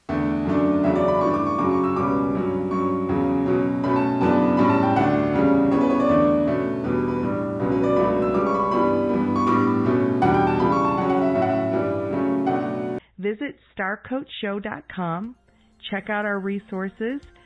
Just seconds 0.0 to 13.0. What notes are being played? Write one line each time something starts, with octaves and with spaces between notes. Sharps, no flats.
E2 D3 A3
F#2 D3 A3 D4
E2 C#3 F#3 C#4 E5
D5
B5
G2 E3 A3 D4 C#6
D6
C#6
F#2 C#3 F#3 D6
C#6
E6
C#2 B2 G3 C#4 D6
G2 F#3 C#4
G2 F#3 C#4 C#6
E2 C#3 F#3 C#4
B2 F#3 C#4
B2 A3 C#4 B5
A5
F#2 C#3 E3 B3 D4 A5
A2 G3 C#4 B5
A5
G5
D2 D3 A3 D4 F#5
E2 C#3 G3 C#4
C#3 E3 B3 C#5
B4
C#5
D5
E2 D3 A3 D4
B2 A3 C#4
E2 B2 G3 D4 B4
B4
A2 G3 D4
C#2 B2 F#3 C#4
B4
D5
C#2 B2 F#3 A3 D4 B5
E6
C#2 C#3 G3 C#4 D6
C#6
B5
C#6
G2 E3 G3 B3 B5
G2 E3 B3
C#6
A2 G3 B3 D4 D6
B2 A3 C#4
E2 B2 G3 D4 F#5
G5
A5
C#3 E3 G3 B5
C#6
A5
C#3 F#3 C#4 F#5
F#5
E5
A2 F#3 C#4 E5
F#5
E5
G2 E3 G3 D4
C#3 F#3 A3 C#4
B2 F#3 A3 D4 F#5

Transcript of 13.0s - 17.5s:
visit starcoachshow.com check out our resources,